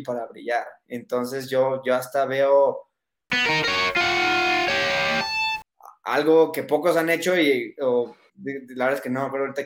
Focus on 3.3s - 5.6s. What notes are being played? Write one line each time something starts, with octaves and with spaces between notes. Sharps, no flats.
B3
D#4 A#4
A#4 C#5
F4 F#5
G4 C#5
A5